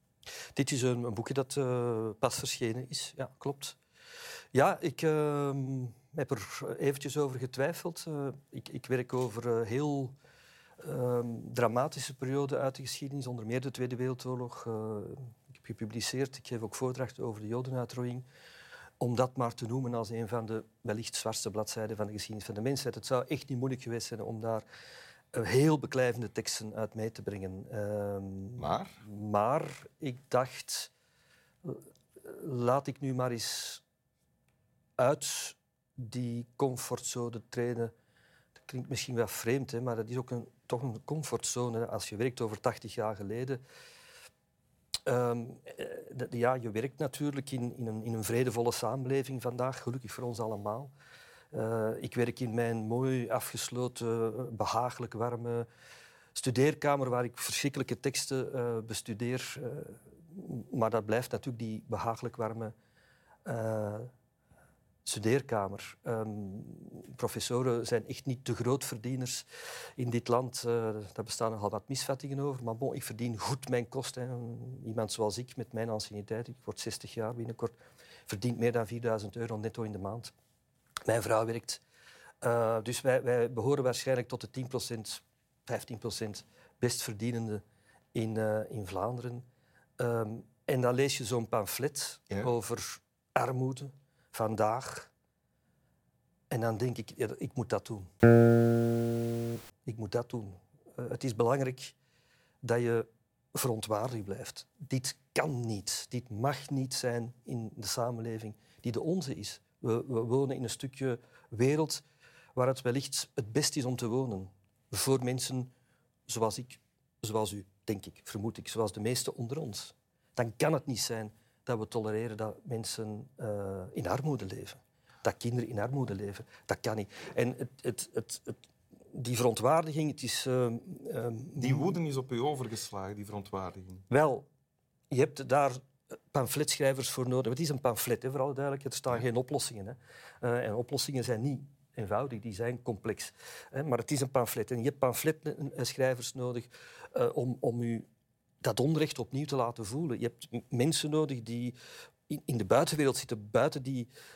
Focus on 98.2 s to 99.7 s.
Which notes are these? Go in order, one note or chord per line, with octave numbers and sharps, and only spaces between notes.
A#2